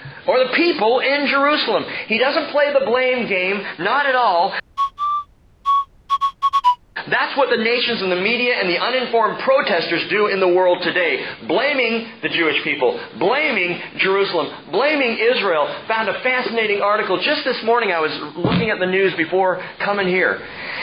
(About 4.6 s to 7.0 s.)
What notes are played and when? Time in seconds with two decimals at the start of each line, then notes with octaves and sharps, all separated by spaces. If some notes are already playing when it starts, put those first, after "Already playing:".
4.78 C#6
4.99 D6
5.66 C#6
6.10 C#6
6.21 C#6
6.42 C#6
6.53 C#6
6.64 B5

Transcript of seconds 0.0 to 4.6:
or the people in Jerusalem. He doesn't play the blame game, not at all.